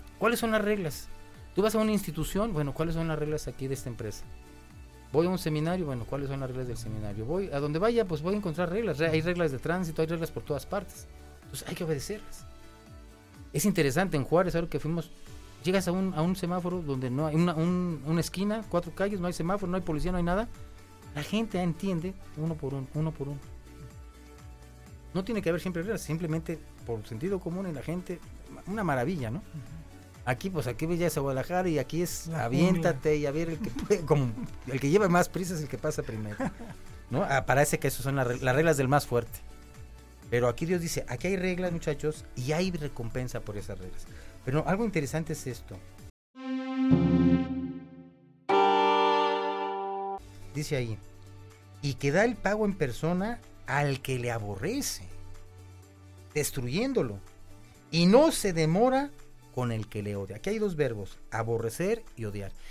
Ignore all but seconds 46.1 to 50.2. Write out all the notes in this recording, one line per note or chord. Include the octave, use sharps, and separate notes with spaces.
C4
E2 C#3 F3
G3 D4 A#4